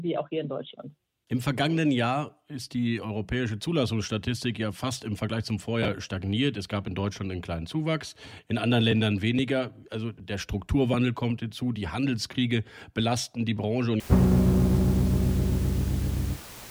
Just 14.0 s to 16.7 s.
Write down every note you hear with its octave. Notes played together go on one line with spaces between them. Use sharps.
F#1 C2 B2 F#3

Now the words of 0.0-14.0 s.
wie auch hier in Deutschland. Im vergangenen Jahr ist die europäische Zulassungsstatistik ja fast im Vergleich zum Vorjahr stagniert. Es gab in Deutschland einen kleinen Zuwachs, in anderen Ländern weniger. Also der Strukturwandel kommt hinzu, die Handelskriege belasten die Branche und